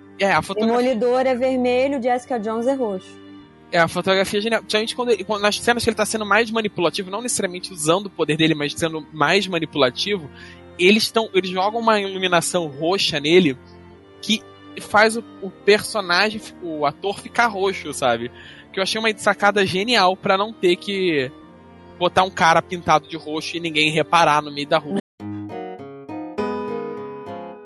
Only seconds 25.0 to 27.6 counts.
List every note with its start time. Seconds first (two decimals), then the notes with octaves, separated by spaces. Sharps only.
25.20 G#2
25.49 F#3 A#3 D#4
25.79 C#3
26.09 F3 B3 D#4
26.38 F#2 G#3 B3
26.68 D#3 A#3 C#4
26.97 C#3
27.26 F3 G#3 C#4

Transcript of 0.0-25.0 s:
É, a fotografia, Demolidor é vermelho, Jessica Jones é roxo. é, a fotografia é genial. Principalmente quando ele, quando, nas cenas que ele tá sendo mais manipulativo, não necessariamente usando o poder dele, mas sendo mais manipulativo, eles estão. Eles jogam uma iluminação roxa nele que faz o, o personagem, o ator ficar roxo, sabe? Que eu achei uma sacada genial pra não ter que botar um cara pintado de roxo e ninguém reparar no meio da rua.